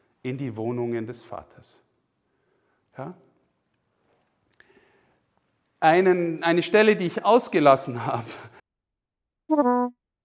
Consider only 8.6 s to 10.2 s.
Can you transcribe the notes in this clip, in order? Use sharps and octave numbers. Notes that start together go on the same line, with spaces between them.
D#4
D4
B3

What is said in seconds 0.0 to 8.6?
in die Wohnungen des Vaters. Ja? Einen, eine Stelle, die ich ausgelassen habe,